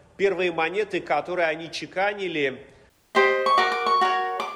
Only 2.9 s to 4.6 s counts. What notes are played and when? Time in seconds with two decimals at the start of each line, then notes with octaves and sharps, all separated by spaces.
3.15 G4 C5 D#5
3.46 C#6
3.57 F#4 A#4 D6
3.72 D6
3.86 C#6
4.01 F#4 A#4 C#5
4.40 D6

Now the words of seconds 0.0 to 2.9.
первые монеты, которые они чеканили,